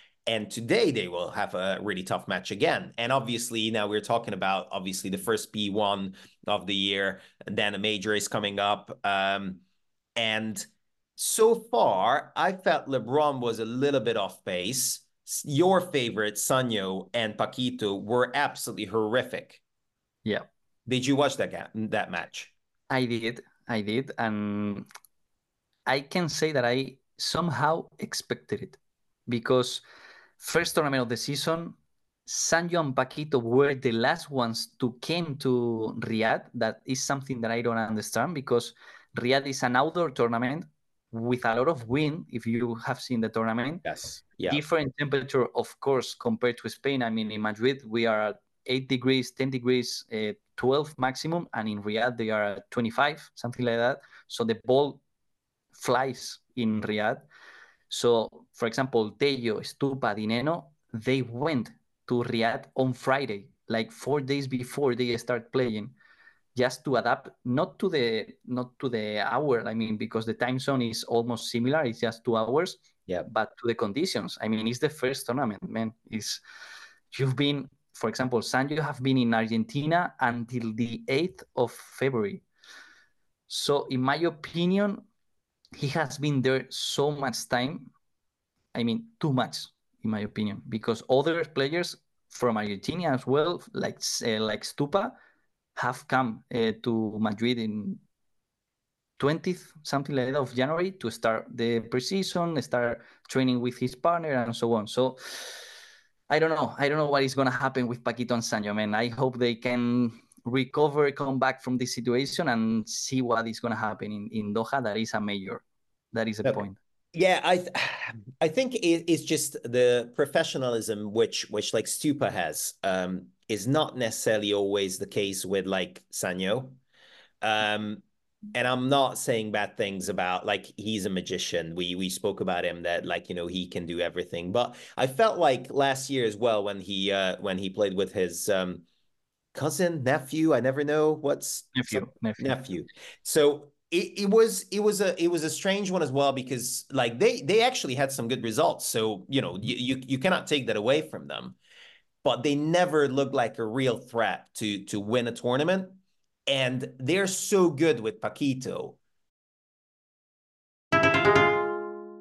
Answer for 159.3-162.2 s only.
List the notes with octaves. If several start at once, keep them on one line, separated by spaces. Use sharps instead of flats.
E4
E4
F4
G#3
F4